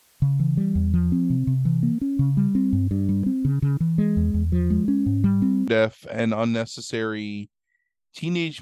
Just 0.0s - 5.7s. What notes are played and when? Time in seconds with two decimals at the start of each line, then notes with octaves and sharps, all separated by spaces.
0.22 C#3
0.40 E3
0.57 G3
0.75 E2
0.94 F3
1.12 C4
1.30 C3
1.47 C3
1.65 E3
1.83 A#3
2.01 C#4
2.19 C#3
2.37 G3
2.55 C4
2.73 G2
2.91 G2
3.09 G3
3.26 C4
3.45 C#3
3.62 C#3
3.80 E3
3.98 G#3
4.17 E2
4.34 E2
4.52 F3
4.70 G#3
4.88 C#4
5.06 G#2
5.24 G3
5.42 C4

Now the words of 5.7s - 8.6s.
deaf and unnecessary Teenage